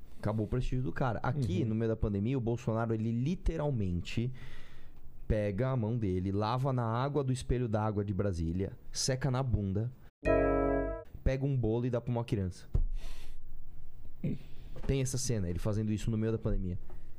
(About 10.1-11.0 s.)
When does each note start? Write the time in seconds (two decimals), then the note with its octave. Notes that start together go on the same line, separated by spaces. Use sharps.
10.25 G1 C#3 E4 A#4 D#5 D#7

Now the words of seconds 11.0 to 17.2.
pega um bolo e dá pra uma criança. Tem essa cena, ele fazendo isso no meio da pandemia.